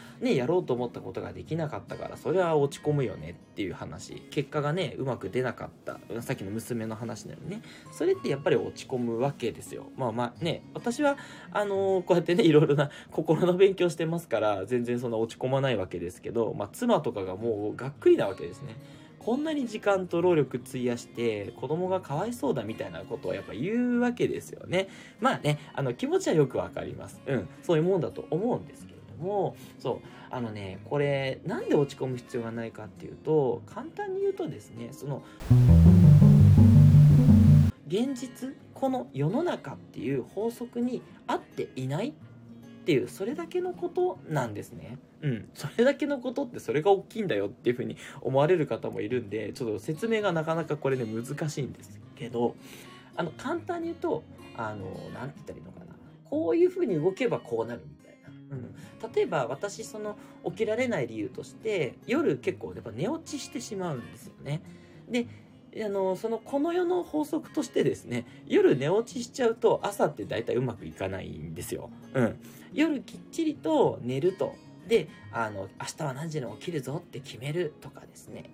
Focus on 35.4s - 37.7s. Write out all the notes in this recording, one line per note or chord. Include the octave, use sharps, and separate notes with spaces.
B2
E2
G2 F3 G3
D3
D3 F#3 G#3
G2
G2 G#3 A#3
D3
D3
G2
B3
F#2 G#3 A#3
D3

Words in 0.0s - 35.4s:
ね、やろうと思ったことができなかったから、それは落ち込むよねっていう話。結果がね、うまく出なかった。さっきの娘の話なのね。それってやっぱり落ち込むわけですよ。まあまあね、私は、あのー、こうやってね、いろいろな心の勉強してますから、全然そんな落ち込まないわけですけど、まあ妻とかがもうがっくりなわけですね。こんなに時間と労力費やして子供がかわいそうだみたいなことをやっぱ言うわけですよね。まあね、あの気持ちはよくわかります。うん、そういうもんだと思うんですけれども、そう、あのね、これなんで落ち込む必要がないかっていうと、簡単に言うとですね、その